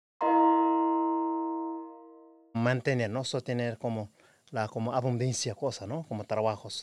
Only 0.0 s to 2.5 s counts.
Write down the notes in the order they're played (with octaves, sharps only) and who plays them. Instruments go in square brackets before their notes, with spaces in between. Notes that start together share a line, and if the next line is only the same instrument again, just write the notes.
[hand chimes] E4 A#4 D#5 F5 A#5 C6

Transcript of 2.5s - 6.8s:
mantener, no solo tener como la como abundancia cosa, ¿no? Como trabajos,